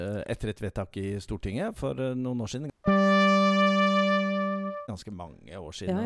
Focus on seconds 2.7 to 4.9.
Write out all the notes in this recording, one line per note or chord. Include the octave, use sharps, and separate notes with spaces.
G3 D5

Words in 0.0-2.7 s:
etter et vedtak i Stortinget for uh, noen år siden.